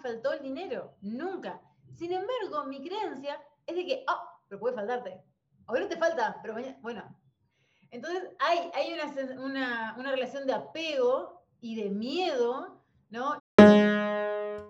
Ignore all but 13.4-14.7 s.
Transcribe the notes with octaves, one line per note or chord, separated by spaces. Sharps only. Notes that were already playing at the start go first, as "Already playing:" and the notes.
G#3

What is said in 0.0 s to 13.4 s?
faltó el dinero. Nunca. Sin embargo, mi creencia es de que, oh, pero puede faltarte. Hoy te falta, pero bueno. Entonces, hay, hay una, una, relación de apego y de miedo, ¿no?